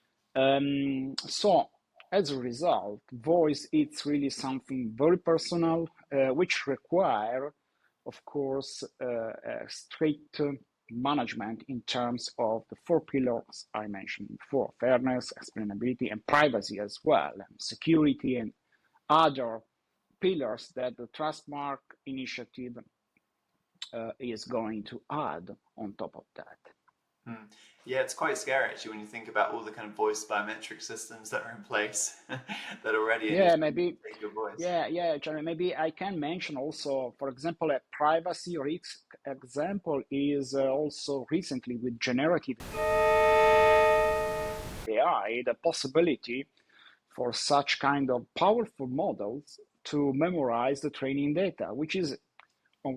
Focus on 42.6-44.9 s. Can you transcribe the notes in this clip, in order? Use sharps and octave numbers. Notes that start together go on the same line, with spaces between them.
A4 D#5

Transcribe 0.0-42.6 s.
Um, so as a result, voice it's really something very personal, uh, which require, of course, uh, strict management in terms of the four pillars I mentioned before: fairness, explainability, and privacy as well, and security and other pillars that the Trustmark initiative uh, is going to add on top of that. Mm. Yeah, it's quite scary actually when you think about all the kind of voice biometric systems that are in place that already yeah maybe your voice. yeah yeah Jeremy, maybe I can mention also for example a privacy risk example is uh, also recently with generative